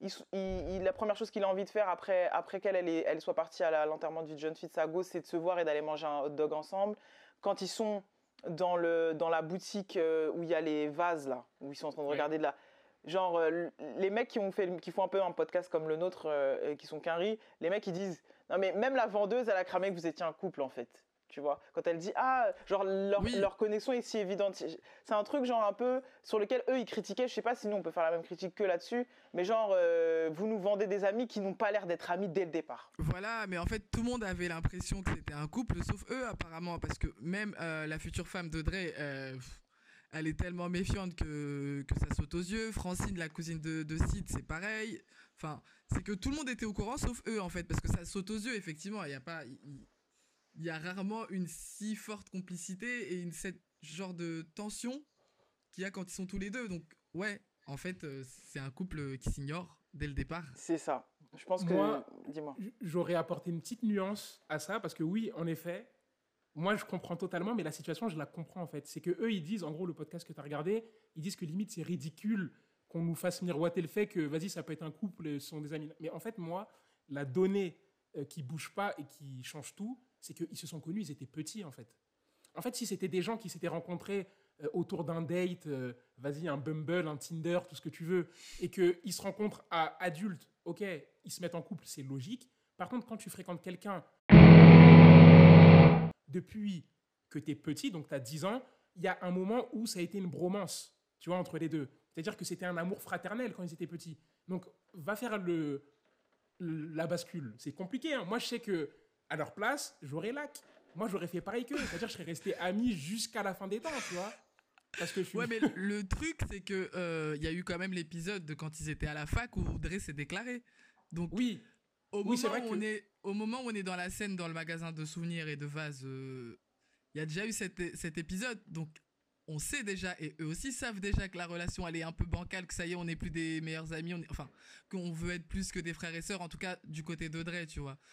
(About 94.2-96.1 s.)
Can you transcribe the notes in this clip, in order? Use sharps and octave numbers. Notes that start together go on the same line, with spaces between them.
G1 C#2 E3 G#3